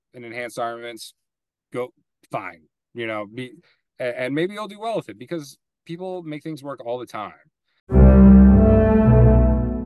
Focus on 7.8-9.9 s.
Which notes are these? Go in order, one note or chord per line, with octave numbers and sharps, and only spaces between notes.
C2 C3 G3
G1 G2 A3
B1 B2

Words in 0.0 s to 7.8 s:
and enhanced armaments, go fine, you know, be and, and maybe you'll do well with it because people make things work all the time.